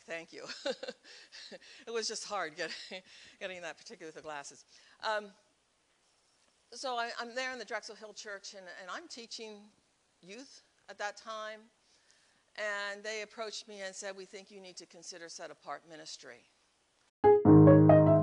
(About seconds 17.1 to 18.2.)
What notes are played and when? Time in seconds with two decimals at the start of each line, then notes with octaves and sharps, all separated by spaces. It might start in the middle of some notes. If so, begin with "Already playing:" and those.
17.24 G#4
17.45 G#2 D#3
17.67 C#5
17.89 D#5
18.06 E5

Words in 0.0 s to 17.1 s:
Thank you. it was just hard getting, getting that particular with the glasses. Um, so I, I'm there in the Drexel Hill Church, and, and I'm teaching youth at that time. And they approached me and said, We think you need to consider set apart ministry.